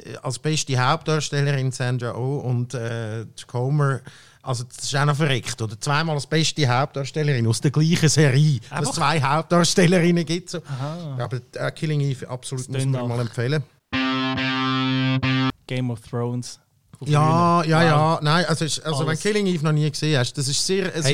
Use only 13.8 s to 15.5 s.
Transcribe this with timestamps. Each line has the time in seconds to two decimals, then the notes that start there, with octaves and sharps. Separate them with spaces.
13.93 C3
14.37 C3
15.23 C3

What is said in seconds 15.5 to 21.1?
Game of Thrones. Ja, ja, ja. Nein, also, ist- also wenn. Killing Eve noch nie gesehen hast, das ist sehr, es Hey.